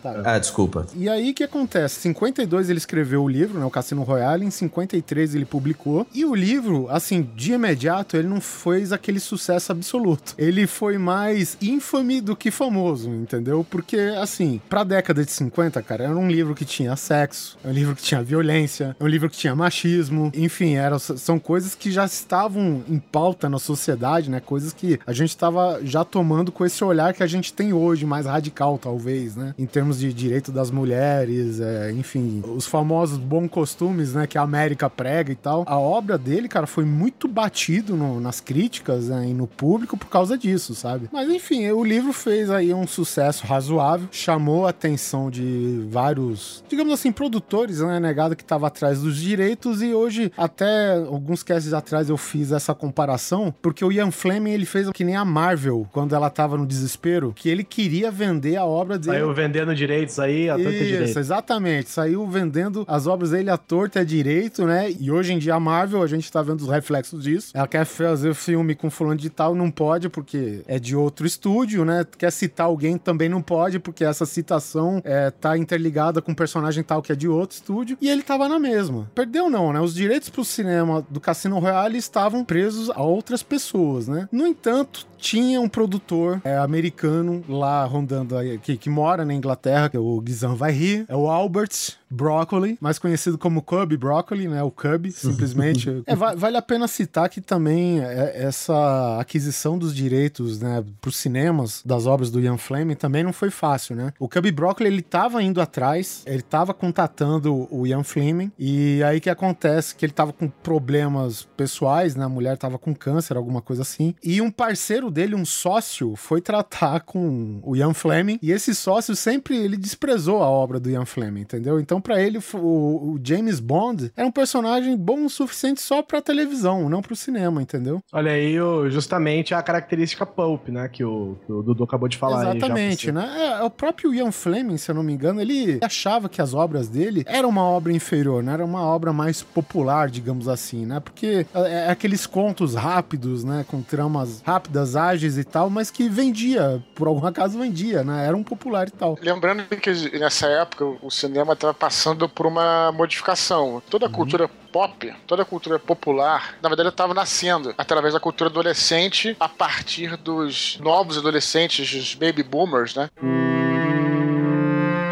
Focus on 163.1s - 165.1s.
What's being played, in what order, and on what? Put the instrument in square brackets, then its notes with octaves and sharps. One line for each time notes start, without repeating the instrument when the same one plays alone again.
[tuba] C3 [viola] E3
[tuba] D3
[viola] F3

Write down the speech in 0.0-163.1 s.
Tá. Ah, desculpa. E aí o que acontece? Em 52 ele escreveu o livro, né, o Cassino Royale, em 53 ele publicou. E o livro, assim, de imediato, ele não fez aquele sucesso absoluto. Ele foi mais infame do que famoso, entendeu? Porque, assim, pra década de 50, cara, era um livro que tinha sexo, é um livro que tinha violência, é um livro que tinha machismo, enfim, eram, são coisas que já estavam em pauta na sociedade, né? Coisas que a gente estava já tomando com esse olhar que a gente tem hoje, mais radical, talvez, né? Em termos de direito das mulheres, é, enfim, os famosos bons costumes, né? Que a América prega e tal. A obra dele, cara, foi muito batido no, nas críticas né, e no público por causa disso, sabe? Mas enfim, o livro fez aí um sucesso razoável, chamou a atenção de vários, digamos assim, produtores, né? Negado que estava atrás dos direitos e hoje, até alguns casts atrás, eu fiz essa comparação, porque o Ian Fleming ele fez que nem a Marvel, quando ela tava no desespero, que ele queria vender a obra dele. Saiu vendendo direitos aí a torta e direito. exatamente. Saiu vendendo as obras dele a torta e direito, né? E hoje em dia a Marvel, a gente tá vendo os reflexos disso. Ela quer fazer filme com fulano de tal, não pode porque é de outro estúdio, né? Quer citar alguém também não pode porque essa citação é, tá interligada com um personagem tal que é de outro estúdio. E ele tava na mesma. Perdeu não, né? Os direitos pro cinema do Cassino Royale estavam presos a outras pessoas, né? No entanto, tinha um produtor é, americano lá rondando que, que mora na Inglaterra, que é o Guizão vai rir, é o Albert Broccoli, mais conhecido como Cub Broccoli, né? O Cub, simplesmente. é, va- vale a pena citar que também é, essa aquisição dos direitos, né, para os cinemas das obras do Ian Fleming também não foi fácil, né? O Cub Broccoli ele tava indo atrás, ele tava contatando o Ian Fleming e aí que acontece que ele tava com problemas pessoais, né? A mulher tava com câncer, alguma coisa assim. E um parceiro dele, um sócio, foi tratar com o Ian Fleming e esse sócio sempre ele desprezou a obra do Ian Fleming, entendeu? Então pra ele o, o James Bond era um personagem bom o suficiente só pra televisão, não pro cinema, entendeu? Olha aí, justamente a característica pulp, né? Que o, que o Dudu acabou de falar aí Exatamente, você. né? É, o próprio Ian Fleming, se eu não me engano, ele achava que as obras dele eram uma obra inferior, né? Era uma obra mais popular, digamos assim, né? Porque é, é aqueles contos rápidos, né? Com tramas rápidas, ágeis e tal, mas que vendia, por algum acaso vendia, né? Era um popular e tal. Lembrando que nessa época o cinema estava passando por uma modificação. Toda a cultura pop, toda a cultura popular, na verdade estava nascendo através da cultura adolescente a partir dos novos adolescentes, os baby boomers, né?